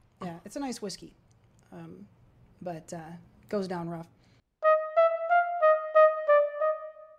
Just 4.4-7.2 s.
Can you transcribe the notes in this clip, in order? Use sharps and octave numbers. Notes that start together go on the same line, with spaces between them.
D#5
E5
F5
D#5
D#5
D5
D#5